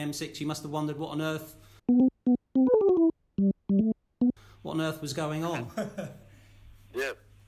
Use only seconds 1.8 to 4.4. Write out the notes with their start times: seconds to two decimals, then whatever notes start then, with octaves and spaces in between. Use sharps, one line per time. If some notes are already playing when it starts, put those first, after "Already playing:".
1.89 B3
2.00 C4
2.27 B3
2.55 C4
2.67 B4
2.74 A4
2.81 G4
2.89 F#4
2.97 E4
3.38 G3
3.69 G3
3.79 A3
4.21 B3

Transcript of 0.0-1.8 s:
M6. You must have wondered what on earth